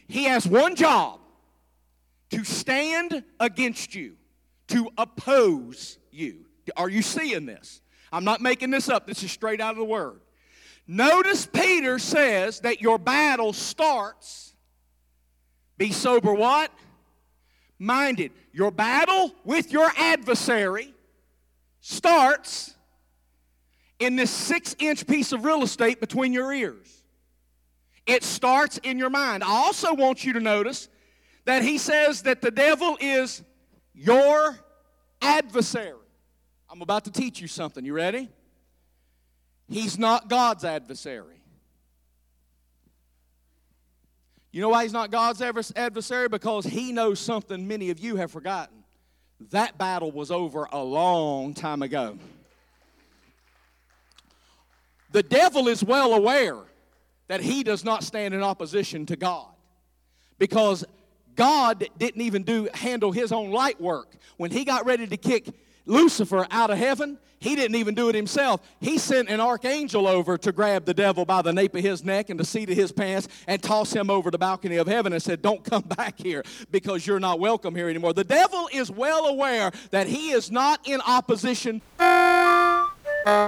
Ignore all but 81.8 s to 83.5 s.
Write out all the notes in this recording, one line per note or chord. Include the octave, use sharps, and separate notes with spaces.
F4 F#5
D6
D5
G#3 G#4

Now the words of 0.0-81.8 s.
he has one job to stand against you, to oppose you. Are you seeing this? I'm not making this up, this is straight out of the Word. Notice Peter says that your battle starts, be sober what? Minded. Your battle with your adversary starts in this six inch piece of real estate between your ears. It starts in your mind. I also want you to notice that he says that the devil is your adversary. I'm about to teach you something. You ready? He's not God's adversary. You know why he's not God's adversary? Because he knows something many of you have forgotten. That battle was over a long time ago. The devil is well aware that he does not stand in opposition to God because God didn't even do handle his own light work. When he got ready to kick Lucifer out of heaven, he didn't even do it himself. He sent an archangel over to grab the devil by the nape of his neck and the seat of his pants and toss him over the balcony of heaven and said, Don't come back here because you're not welcome here anymore. The devil is well aware that he is not in opposition